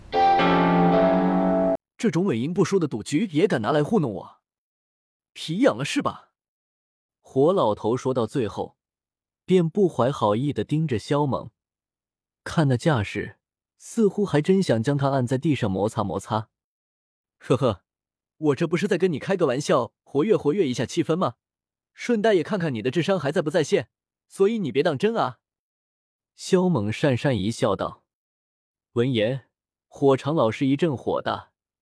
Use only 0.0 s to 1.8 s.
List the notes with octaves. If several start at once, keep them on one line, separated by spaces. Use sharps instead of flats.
F2 G4 G5
F3 C#4 D4 G4 A4
F#3 E4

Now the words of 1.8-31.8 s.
这种稳赢不输的赌局也敢拿来糊弄我？皮痒了是吧？”火老头说到最后，便不怀好意的盯着萧猛，看那架势，似乎还真想将他按在地上摩擦摩擦。呵呵，我这不是在跟你开个玩笑，活跃活跃一下气氛吗？顺带也看看你的智商还在不在线，所以你别当真啊。萧猛讪讪一笑，道：“闻言，火长老是一阵火大，